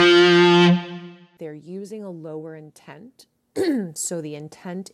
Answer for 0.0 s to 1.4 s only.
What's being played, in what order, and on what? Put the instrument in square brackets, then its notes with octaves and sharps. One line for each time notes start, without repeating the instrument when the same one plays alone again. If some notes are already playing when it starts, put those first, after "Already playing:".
Already playing: [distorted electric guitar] F3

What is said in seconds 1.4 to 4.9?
They're using a lower intent. so the intent